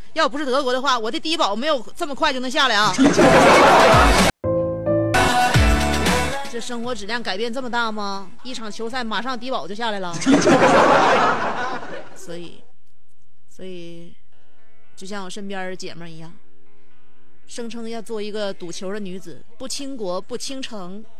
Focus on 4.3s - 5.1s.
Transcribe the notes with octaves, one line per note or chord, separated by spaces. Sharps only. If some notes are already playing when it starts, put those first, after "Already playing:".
A1 C5
A2 D5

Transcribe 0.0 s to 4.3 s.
要不是德国的话，我的低保没有这么快就能下来啊！